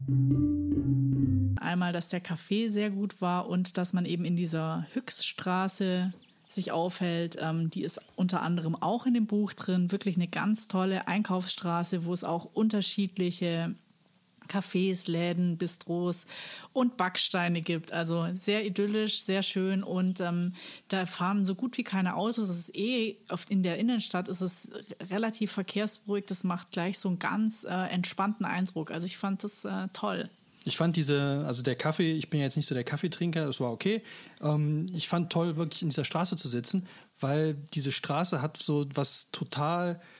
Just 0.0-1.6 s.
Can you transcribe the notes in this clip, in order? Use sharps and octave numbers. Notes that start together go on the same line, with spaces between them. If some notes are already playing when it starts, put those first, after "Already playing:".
Already playing: C3
C#4
F2 D4
D4
C3 C#4
C#4
G2 C4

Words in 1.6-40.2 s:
Einmal, dass der Kaffee sehr gut war und dass man eben in dieser Höchststraße sich aufhält. Ähm, die ist unter anderem auch in dem Buch drin. Wirklich eine ganz tolle Einkaufsstraße, wo es auch unterschiedliche Cafés, Läden, Bistros und Backsteine gibt. Also sehr idyllisch, sehr schön und ähm, da fahren so gut wie keine Autos. Es ist eh oft in der Innenstadt ist es relativ verkehrsberuhig. Das macht gleich so einen ganz äh, entspannten Eindruck. Also ich fand das äh, toll. Ich fand diese, also der Kaffee, ich bin jetzt nicht so der Kaffeetrinker, das war okay. Ähm, ich fand toll, wirklich in dieser Straße zu sitzen, weil diese Straße hat so was total